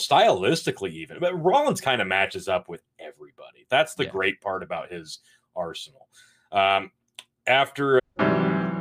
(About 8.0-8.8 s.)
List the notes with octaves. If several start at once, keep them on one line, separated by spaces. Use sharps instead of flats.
G#2 C3 E3 F#3 G3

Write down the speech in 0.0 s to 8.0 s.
stylistically, even. But Rollins kind of matches up with everybody. That's the yeah. great part about his arsenal. Um, after